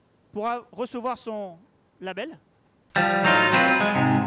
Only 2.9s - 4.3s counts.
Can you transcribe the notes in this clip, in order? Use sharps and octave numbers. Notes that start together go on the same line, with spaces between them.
F3 G3
A2 F#3 D#4 F4
F#3 C4 E4 F4 B4
G#3
G#2 C3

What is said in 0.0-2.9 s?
pour recevoir son label